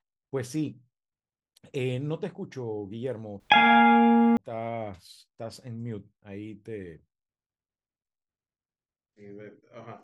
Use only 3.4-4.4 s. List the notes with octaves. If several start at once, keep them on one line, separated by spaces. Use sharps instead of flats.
A#3 F5 G#5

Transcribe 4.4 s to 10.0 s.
Estás, estás en mute. Ahí te. Ajá.